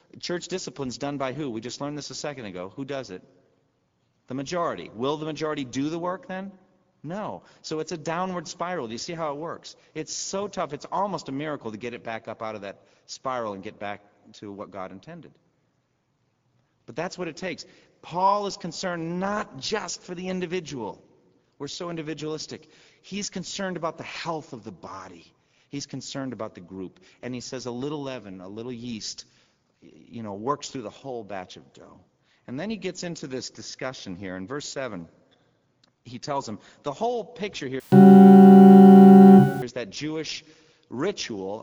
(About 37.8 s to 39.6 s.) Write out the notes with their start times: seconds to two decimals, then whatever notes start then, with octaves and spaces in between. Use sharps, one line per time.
37.92 C#3 G3 F#4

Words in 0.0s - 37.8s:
church discipline is done by who? We just learned this a second ago. Who does it? The majority. Will the majority do the work then? No. So it's a downward spiral. Do you see how it works? It's so tough. It's almost a miracle to get it back up out of that spiral and get back to what God intended. But that's what it takes. Paul is concerned not just for the individual. We're so individualistic. He's concerned about the health of the body. He's concerned about the group. And he says a little leaven, a little yeast, you know, works through the whole batch of dough. And then he gets into this discussion here. In verse 7, he tells them the whole picture here